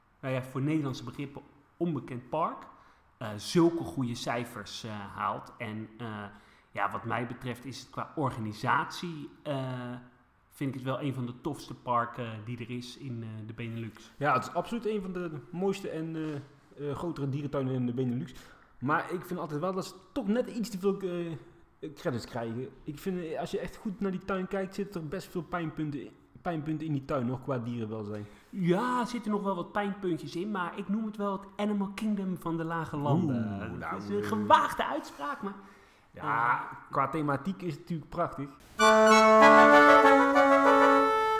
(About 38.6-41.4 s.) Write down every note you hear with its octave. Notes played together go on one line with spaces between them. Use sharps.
A3 D6 F#6
F#6
A3 C#6 E6
D4 G#5 B5
F#5 A5
A4 D5 F#5
C#5 E5
C#4 A4 C#5
B4
C#4 D5 F#5
C#5 E5
A4 B4 D5
B4 D5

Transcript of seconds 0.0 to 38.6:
nou ja, voor Nederlandse begrippen onbekend park, zulke goede cijfers haalt. En ja, wat mij betreft is het qua organisatie, uh, vind ik het wel een van de tofste parken die er is in uh, de Benelux. Ja, het is absoluut een van de mooiste en uh, grotere dierentuinen in de Benelux. Maar ik vind altijd wel dat ze toch net iets te veel credits krijgen. Ik vind, als je echt goed naar die tuin kijkt, zitten er best veel pijnpunten in pijnpunten in die tuin nog qua dierenwelzijn? Ja, er zitten nog wel wat pijnpuntjes in, maar ik noem het wel het Animal Kingdom van de lage landen. Oeh, nou, dat is een gewaagde uitspraak, maar ja, qua thematiek is het natuurlijk prachtig.